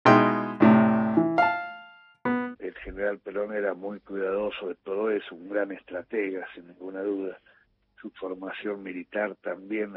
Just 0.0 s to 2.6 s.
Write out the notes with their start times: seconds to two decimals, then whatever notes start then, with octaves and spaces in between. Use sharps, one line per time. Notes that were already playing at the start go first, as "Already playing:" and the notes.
0.05 B2 G#3 D#4 E4 G5 C6
0.60 D2 A2 C3
1.17 E3
1.38 F5 A5
2.25 B3